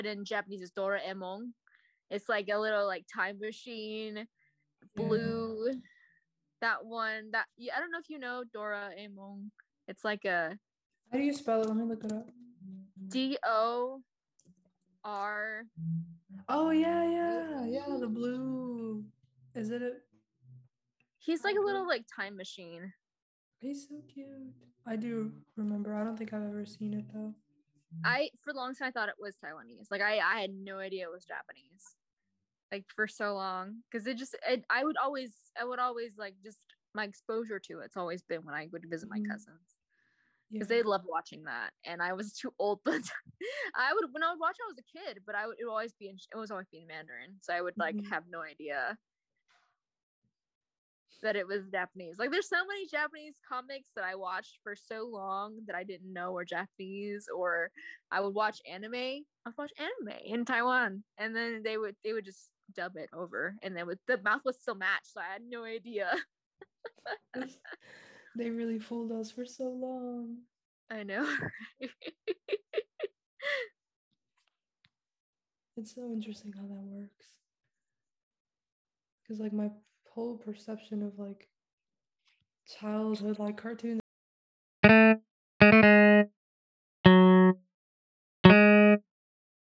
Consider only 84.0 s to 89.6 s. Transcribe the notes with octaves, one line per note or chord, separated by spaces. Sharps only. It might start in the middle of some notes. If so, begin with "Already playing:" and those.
G#3
A3
G#3
A3
G#3
F#3
F#3
G#3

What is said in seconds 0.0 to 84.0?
in Japanese it's Doraemon. It's like a little like time machine, blue. That one that yeah, I don't know if you know Dora Doraemon. It's like a How do you spell it? Let me look it up. D O R. Oh yeah, yeah, yeah. The blue. Is it a? He's like a little like time machine. He's so cute. I do remember. I don't think I've ever seen it though. I for a long time I thought it was Taiwanese. Like I I had no idea it was Japanese. Like for so long because it just it, I would always I would always like just my exposure to it's always been when I would visit my Mhm. cousins. Yeah. because they loved watching that and i was too old but i would when i would watch i was a kid but i would it would always be in it was always be in mandarin so i would like Mhm. have no idea that it was japanese like there's so many japanese comics that i watched for so long that i didn't know were japanese or i would watch anime i would watch anime in taiwan and then they would they would just dub it over and then with the mouth was still matched so i had no idea they really fooled us for so long. i know It's so interesting how that works. Because like my whole perception of like childhood, like cartoons